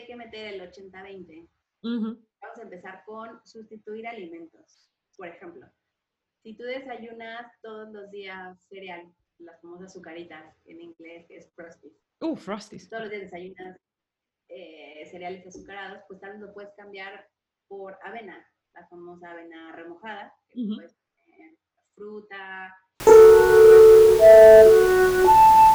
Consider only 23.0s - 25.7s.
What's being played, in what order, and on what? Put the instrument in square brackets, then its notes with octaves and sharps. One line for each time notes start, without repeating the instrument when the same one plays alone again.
[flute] F#4 [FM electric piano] A4 A#4
[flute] E5
F#4
A5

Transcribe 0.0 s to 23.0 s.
hay que meter el 80-20. Vamos a empezar con sustituir alimentos. Por ejemplo, si tú desayunas todos los días cereal, las famosas azucaritas en inglés, es Frosties. Uh, Frosties. Todos los días desayunas eh, cereales azucarados, pues tal vez lo puedes cambiar por avena, la famosa avena remojada, que puedes poner fruta,